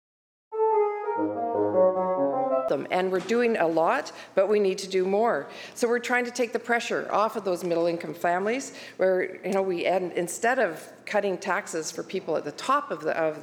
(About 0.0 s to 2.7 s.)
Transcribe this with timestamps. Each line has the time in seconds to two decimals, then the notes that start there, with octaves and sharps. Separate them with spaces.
0.53 A4
0.72 G#4
1.04 A#4
1.16 G#2
1.35 A#3
1.53 G#2
1.72 F#3
1.95 F#3
2.17 C#3
2.33 C4
2.51 E5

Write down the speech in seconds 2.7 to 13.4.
them. And we're doing a lot, but we need to do more. So we're trying to take the pressure off of those middle income families where, you know, we and instead of cutting taxes for people at the top of the, of